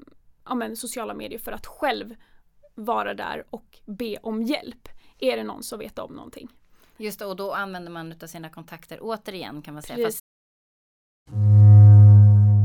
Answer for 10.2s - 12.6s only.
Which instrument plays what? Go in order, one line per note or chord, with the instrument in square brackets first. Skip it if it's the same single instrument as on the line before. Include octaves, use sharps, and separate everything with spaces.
[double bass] G#2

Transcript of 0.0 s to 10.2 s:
ja, men, sociala medier för att själv vara där och be om hjälp. Är det någon som vet om någonting? Just det, och då använder man utav sina kontakter återigen kan man säga, Precis.